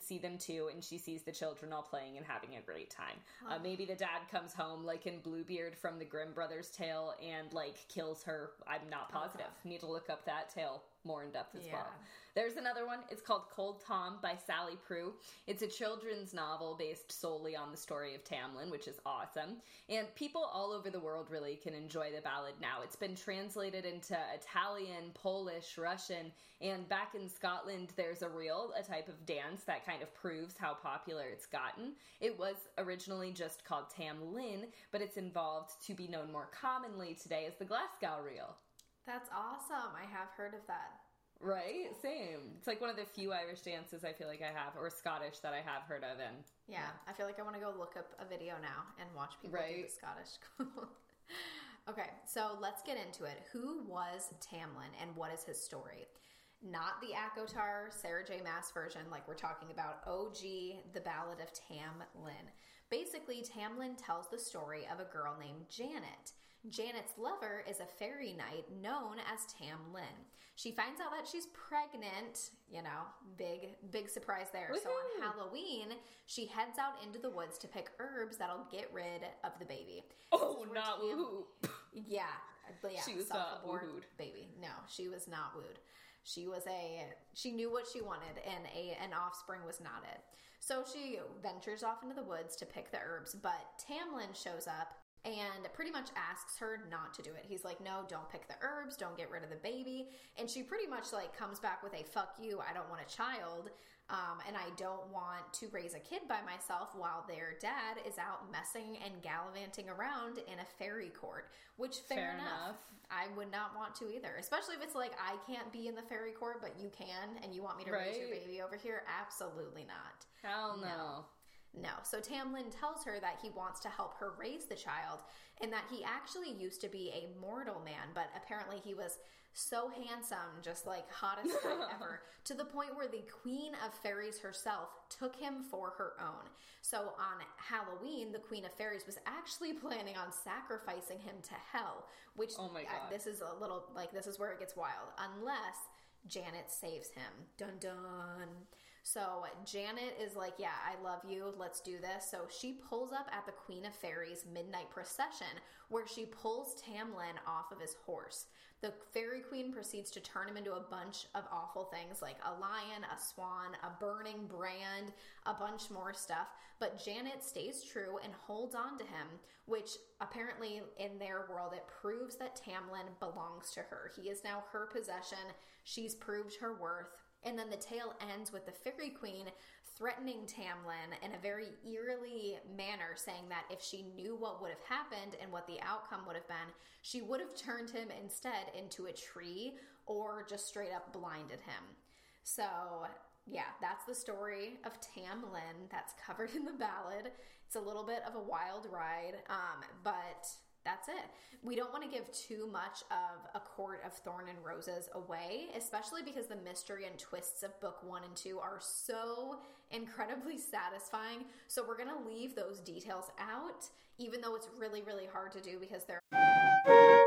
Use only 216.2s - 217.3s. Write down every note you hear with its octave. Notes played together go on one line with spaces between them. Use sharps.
G5
A#4 C#5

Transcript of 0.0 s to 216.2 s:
see them too and she sees the children all playing and having a great time. Uh, maybe the dad comes home like in Bluebeard from the Grimm brothers tale and like kills her. I'm not positive. Need to look up that tale more in depth as well. There's another one. It's called Cold Tom by Sally Prue. It's a children's novel based solely on the story of Tamlin, which is awesome. And people all over the world really can enjoy the ballad now. It's been translated into Italian, Polish, Russian, and back in Scotland, there's a reel, a type of dance that kind of proves how popular it's gotten. It was originally just called Tamlin, but it's involved to be known more commonly today as the Glasgow reel. That's awesome. I have heard of that. Right? Same. It's like one of the few Irish dances I feel like I have, or Scottish that I have heard of. And Yeah, I feel like I want to go look up a video now and watch people do the Scottish. okay, so let's get into it. Who was Tamlin and what is his story? Not the ACOTAR Sarah J. Maas version, like we're talking about. OG, the Ballad of Tamlin. Basically, Tamlin tells the story of a girl named Janet. Janet's lover is a fairy knight known as Tam Lin. She finds out that she's pregnant, you know, big, big surprise there. So on Halloween, she heads out into the woods to pick herbs that'll get rid of the baby. oh, This is where not Tam- woohoo! Yeah, but yeah, She was not wooed. baby. No, she was not wooed. She was a she knew what she wanted, and a an offspring was not it. So she ventures off into the woods to pick the herbs, but Tamlin shows up and pretty much asks her not to do it. He's like, "No, don't pick the herbs, don't get rid of the baby." And she pretty much like comes back with a "fuck you, I don't want a child." Um, and I don't want to raise a kid by myself while their dad is out messing and gallivanting around in a fairy court. Which fair, Fair enough. enough. I would not want to either. Especially if it's like I can't be in the fairy court, but you can, and you want me to raise your baby over here. Absolutely not. Hell no. No. So Tamlin tells her that he wants to help her raise the child and that he actually used to be a mortal man, but apparently he was so handsome, just like hottest guy ever, to the point where the queen of fairies herself took him for her own. So on Halloween, the queen of fairies was actually planning on sacrificing him to hell, which Oh my uh, God. this is a little like this is where it gets wild. Unless Janet saves him. Dun dun. So Janet is like, Yeah, I love you. Let's do this. So she pulls up at the Queen of Fairies midnight procession where she pulls Tamlin off of his horse. The Fairy Queen proceeds to turn him into a bunch of awful things like a lion, a swan, a burning brand, a bunch more stuff. But Janet stays true and holds on to him, which apparently in their world it proves that Tamlin belongs to her. He is now her possession. She's proved her worth. And then the tale ends with the Fairy Queen threatening Tamlin in a very eerily manner, saying that if she knew what would have happened and what the outcome would have been, she would have turned him instead into a tree or just straight up blinded him. So, yeah, that's the story of Tamlin that's covered in the ballad. It's a little bit of a wild ride, um, but that's it. We don't want to give too much of A Court of Thorn and Roses away, especially because the mystery and twists of book one and two are so incredibly satisfying. So we're going to leave those details out, even though it's really, really hard to do because there